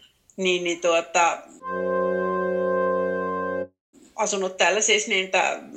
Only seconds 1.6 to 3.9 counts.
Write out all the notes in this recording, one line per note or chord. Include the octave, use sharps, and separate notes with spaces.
F#2 C5